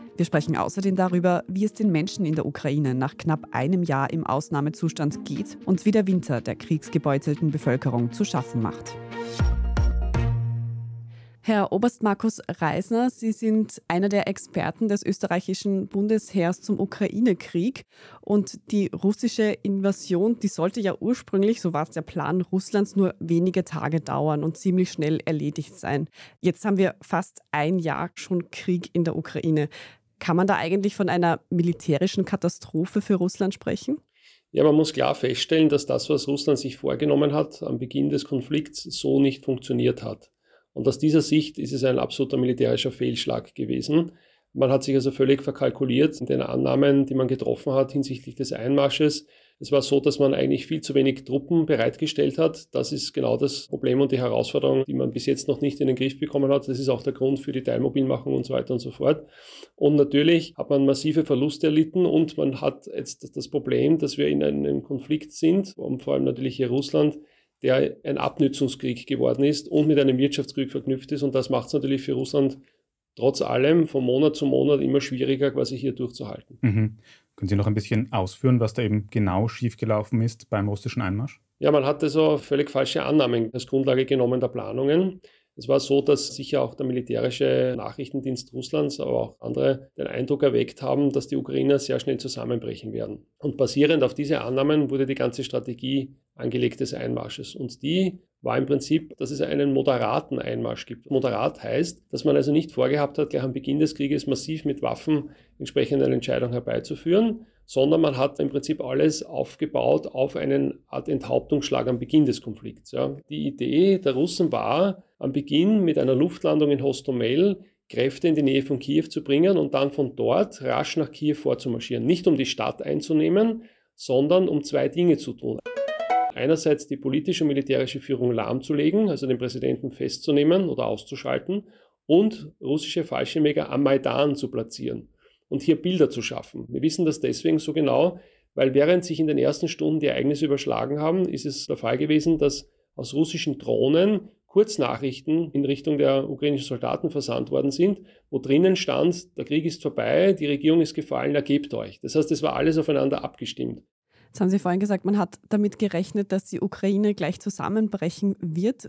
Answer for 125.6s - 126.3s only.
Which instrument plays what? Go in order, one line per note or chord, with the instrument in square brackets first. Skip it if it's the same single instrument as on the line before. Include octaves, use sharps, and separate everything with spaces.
[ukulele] B4
C#5
D#5
E5
E4 B4 F#5